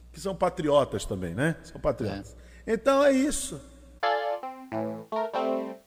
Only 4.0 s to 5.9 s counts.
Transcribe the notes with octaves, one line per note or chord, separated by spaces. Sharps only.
F4 A4 D5 G#5 C6
C4
A2 E3
A3 A#4
G3 A3 C4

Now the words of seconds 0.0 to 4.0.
Que são patriotas também, né? São patriotas. É. Então é isso.